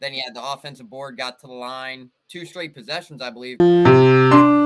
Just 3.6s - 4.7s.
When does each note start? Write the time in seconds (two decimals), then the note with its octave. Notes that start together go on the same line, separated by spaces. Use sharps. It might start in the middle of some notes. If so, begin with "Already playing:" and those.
Already playing: F3
3.85 C3
4.31 D4 C6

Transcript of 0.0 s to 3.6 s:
Then he had the offensive board, got to the line, two straight possessions, I believe,